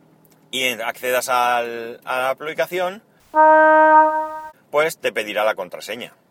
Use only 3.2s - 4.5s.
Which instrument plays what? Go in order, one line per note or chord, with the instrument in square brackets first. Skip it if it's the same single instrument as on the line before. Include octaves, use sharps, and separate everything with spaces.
[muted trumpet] D#4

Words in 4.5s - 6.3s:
pues te pedirá la contraseña.